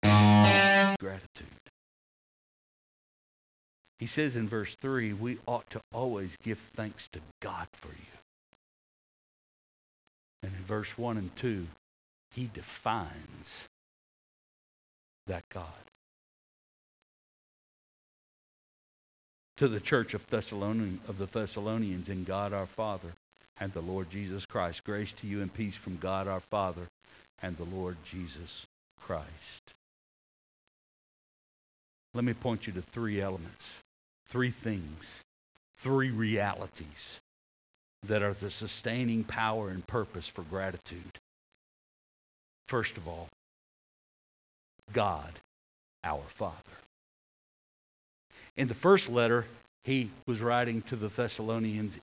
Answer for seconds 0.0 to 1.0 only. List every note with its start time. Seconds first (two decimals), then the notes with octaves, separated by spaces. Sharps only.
0.04 G#2
0.44 G3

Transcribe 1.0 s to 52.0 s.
gratitude. He says in verse 3, we ought to always give thanks to God for you. And in verse 1 and 2, he defines that God. To the church of, Thessalonian, of the Thessalonians in God our Father and the Lord Jesus Christ, grace to you and peace from God our Father and the Lord Jesus Christ. Let me point you to three elements, three things, three realities that are the sustaining power and purpose for gratitude. First of all, God, our Father. In the first letter, he was writing to the Thessalonians